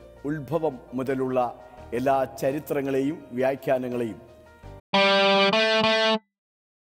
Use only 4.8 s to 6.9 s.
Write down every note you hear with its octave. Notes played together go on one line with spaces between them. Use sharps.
G3
A3
A3